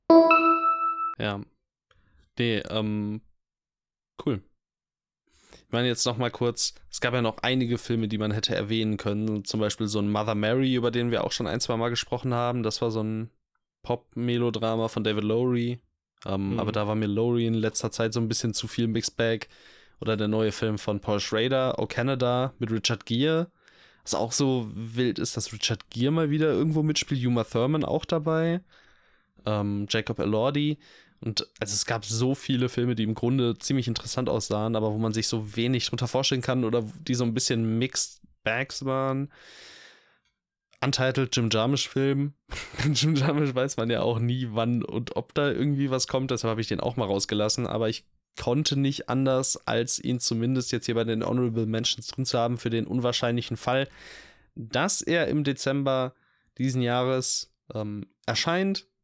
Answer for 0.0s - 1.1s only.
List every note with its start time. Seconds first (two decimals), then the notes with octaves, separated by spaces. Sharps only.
0.10 E4
0.31 E6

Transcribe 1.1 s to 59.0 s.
Ja. Nee, ähm, cool. Ich meine jetzt noch mal kurz, es gab ja noch einige Filme, die man hätte erwähnen können. Zum Beispiel so ein Mother Mary, über den wir auch schon ein, zwei Mal gesprochen haben. Das war so ein Pop-Melodrama von David Lowry. Ähm, Mhm. Aber da war mir Lowry in letzter Zeit so ein bisschen zu viel Mixed Bag. Oder der neue Film von Paul Schrader, O Canada, mit Richard Gere. Was auch so wild ist, dass Richard Gere mal wieder irgendwo mitspielt. Uma Thurman auch dabei. Ähm, Jacob Elordi. Und also es gab so viele Filme, die im Grunde ziemlich interessant aussahen, aber wo man sich so wenig drunter vorstellen kann oder die so ein bisschen Mixed Bags waren. Untitled Jim Jarmusch-Film. Jim Jarmusch weiß man ja auch nie, wann und ob da irgendwie was kommt. Deshalb habe ich den auch mal rausgelassen. Aber ich konnte nicht anders, als ihn zumindest jetzt hier bei den Honorable Mentions drin zu haben für den unwahrscheinlichen Fall, dass er im Dezember diesen Jahres ähm, erscheint.